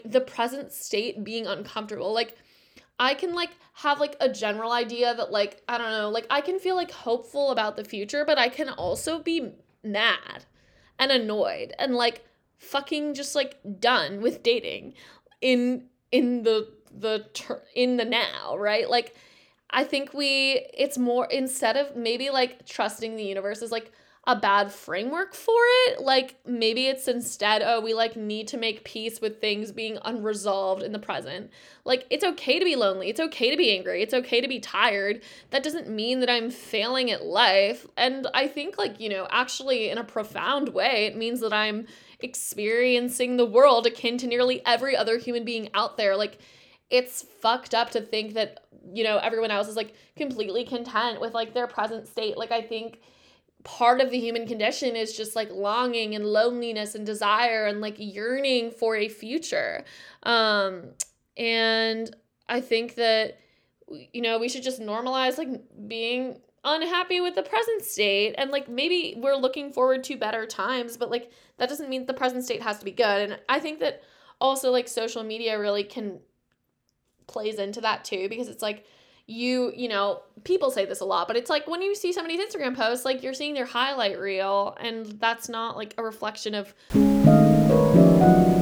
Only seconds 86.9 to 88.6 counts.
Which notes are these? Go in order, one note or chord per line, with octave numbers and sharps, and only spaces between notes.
G#3 C#4 G#4
D#3 A3 C4 D4 D#5 F5
A#4 B4 C#5
F3 C#4 D#4 G4 D5 E5
F#3 F4 D#5 F#5